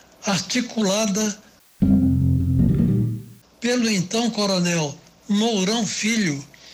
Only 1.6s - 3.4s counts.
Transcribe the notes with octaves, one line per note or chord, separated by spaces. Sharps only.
F2 G3 C4
C3
F2
C3
C2 F3 A#3
D#3 G3
A#2 F3 A#3
D#3 G3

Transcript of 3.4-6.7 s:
pelo então coronel Mourão Filho,